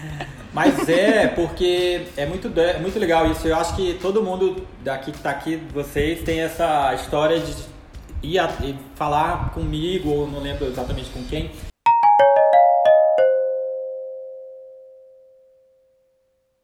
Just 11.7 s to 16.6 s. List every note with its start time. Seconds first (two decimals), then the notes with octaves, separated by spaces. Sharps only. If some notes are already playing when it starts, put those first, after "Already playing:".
11.86 A#5
12.03 G#5
12.19 C#5
12.36 D#5
12.53 F5
12.86 D#5
13.18 C5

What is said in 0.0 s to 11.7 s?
Mas é, porque é muito, é muito legal isso. Eu acho que todo mundo daqui que tá aqui, vocês, tem essa história de ir a- e falar comigo, ou não lembro exatamente com quem,